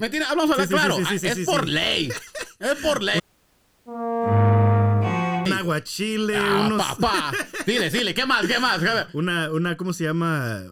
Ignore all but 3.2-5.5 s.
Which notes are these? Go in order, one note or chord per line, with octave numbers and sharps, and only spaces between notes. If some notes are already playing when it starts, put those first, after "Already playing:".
A#3
G#2
F3 F#4